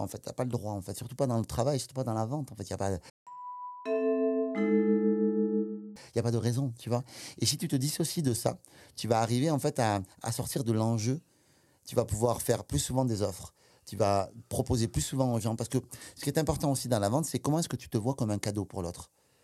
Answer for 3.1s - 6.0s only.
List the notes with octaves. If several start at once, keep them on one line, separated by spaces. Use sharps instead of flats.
B5
C4 A4 E5
G#3 D#4 E4 A4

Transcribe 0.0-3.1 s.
En fait, t'as pas le droit. En fait, surtout pas dans le travail, surtout pas dans la vente. En fait, il y a pas,